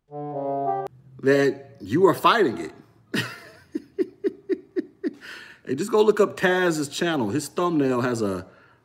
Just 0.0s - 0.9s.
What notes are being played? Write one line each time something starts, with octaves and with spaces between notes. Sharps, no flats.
D3
C#3
G4